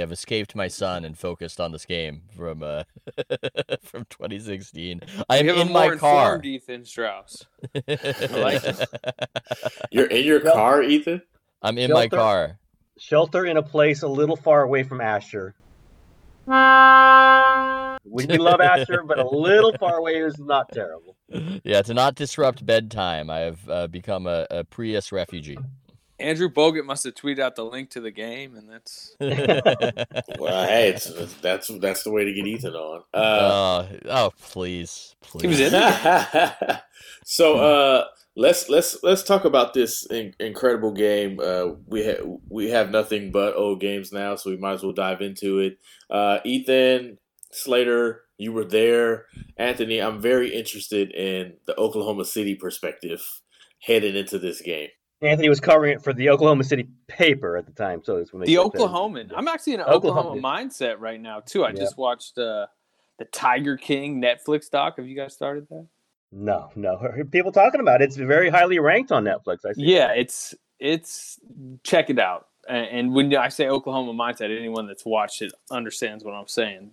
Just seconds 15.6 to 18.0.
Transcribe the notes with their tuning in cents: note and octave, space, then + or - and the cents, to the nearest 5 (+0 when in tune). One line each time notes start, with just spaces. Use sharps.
C4 +15